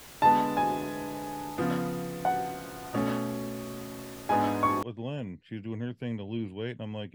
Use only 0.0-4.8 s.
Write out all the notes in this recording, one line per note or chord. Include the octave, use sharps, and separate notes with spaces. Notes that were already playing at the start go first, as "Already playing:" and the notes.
D3 G#3 B3 A5
G#5
C#3 F3 B3
F#5
B2 A3 C#4
G#2 G#3 B3 D4 G#5
C#6